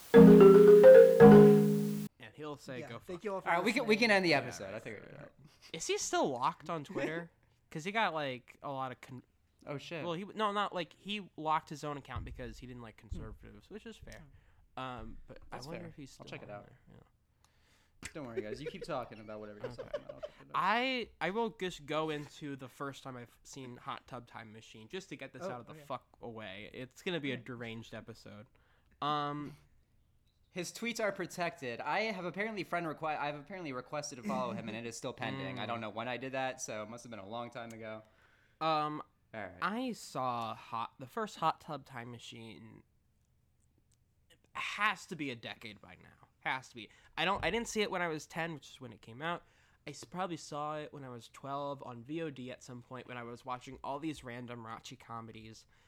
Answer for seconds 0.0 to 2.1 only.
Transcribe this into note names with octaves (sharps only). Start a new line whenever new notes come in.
F3 G#3 C4 A#4
G#4
G4
G#4
G#4
C5
A#4
D#3 G#3 C#4 A#4
G#4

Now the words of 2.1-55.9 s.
And he'll say, yeah, "Go thank fuck." you all for All right, we can we can end the episode. I figured it out. Is he still locked on Twitter? Because he got like a lot of. Con- Oh shit. well, he no, not like he locked his own account because he didn't like conservatives, which is fair. Um, but That's I wonder fair. if he's. I'll Still check it on out. there, yeah. Don't worry, guys. You keep talking about whatever you're talking about. I'll check it out. I I will just go into the first time I've seen Hot Tub Time Machine just to get this Oh, out of the okay. fuck away. It's gonna be a deranged episode. Um, His tweets are protected. I have apparently friend request. I've apparently requested to follow him, and it is still pending. I don't know when I did that, so it must have been a long time ago. um, All right. I saw hot the first Hot Tub Time Machine. Has to be a decade by now. Has to be. I don't. I didn't see it when I was ten, which is when it came out. I probably saw it when I was twelve on VOD at some point when I was watching all these random raunchy comedies.